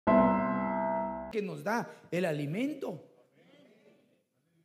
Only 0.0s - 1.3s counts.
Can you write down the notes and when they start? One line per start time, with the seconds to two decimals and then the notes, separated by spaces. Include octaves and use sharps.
0.07 C2 B3 E5 C6